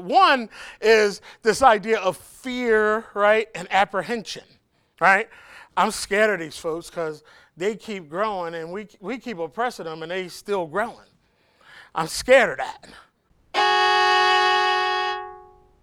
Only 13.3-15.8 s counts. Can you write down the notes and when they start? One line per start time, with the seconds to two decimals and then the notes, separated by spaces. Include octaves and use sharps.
13.54 F#4 G#4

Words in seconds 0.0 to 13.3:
One is this idea of fear, right, and apprehension, right? I'm scared of these folks because they keep growing and we, we keep oppressing them and they still growing. I'm scared of that